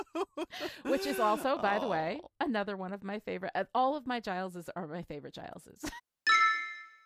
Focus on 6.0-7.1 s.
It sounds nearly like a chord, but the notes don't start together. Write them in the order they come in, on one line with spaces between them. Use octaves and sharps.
A6 E6 C#7 C7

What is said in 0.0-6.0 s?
Which is also, by the way, another one of my favorite. uh, All of my Gileses are my favorite Gileses.